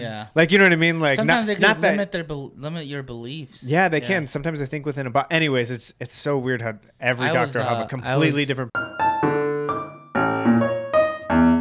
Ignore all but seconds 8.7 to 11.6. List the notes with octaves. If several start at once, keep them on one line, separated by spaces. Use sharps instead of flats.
F6
A5
D3
D6
A1
A#2
C#5
D#5
E2